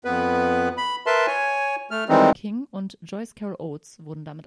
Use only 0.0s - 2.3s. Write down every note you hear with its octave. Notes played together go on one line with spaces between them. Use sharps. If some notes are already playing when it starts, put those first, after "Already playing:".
F2 B3 B4
B5
A#4 B4 E5 A5 C6
C#5 G#5
A3 F6
D#3 E3 G3 G#3 C4 D#4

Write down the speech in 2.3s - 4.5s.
King und Joyce Carol Oates wurden damit